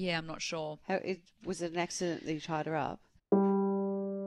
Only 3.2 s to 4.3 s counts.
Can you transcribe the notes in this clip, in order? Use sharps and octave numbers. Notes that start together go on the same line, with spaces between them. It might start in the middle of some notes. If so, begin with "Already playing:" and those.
G3